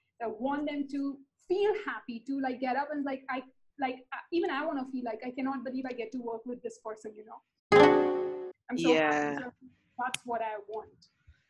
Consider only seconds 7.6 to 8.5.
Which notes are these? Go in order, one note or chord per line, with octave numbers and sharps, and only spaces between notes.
C4 D4 F#4 G#4